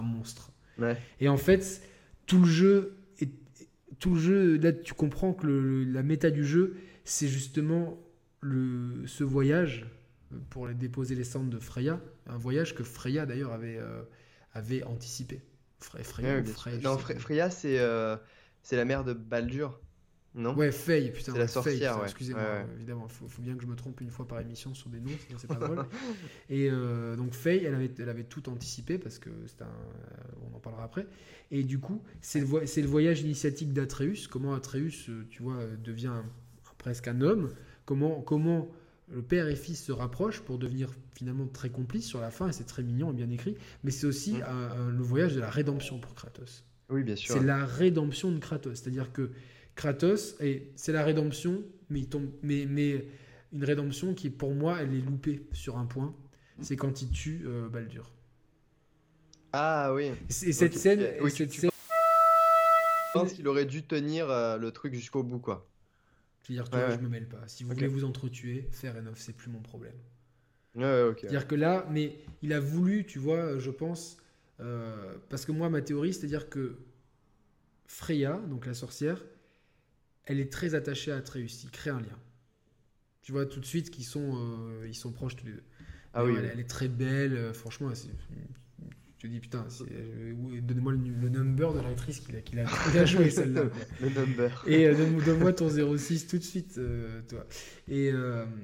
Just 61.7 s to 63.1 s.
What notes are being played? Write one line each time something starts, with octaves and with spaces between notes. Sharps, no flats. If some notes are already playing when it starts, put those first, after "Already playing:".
E5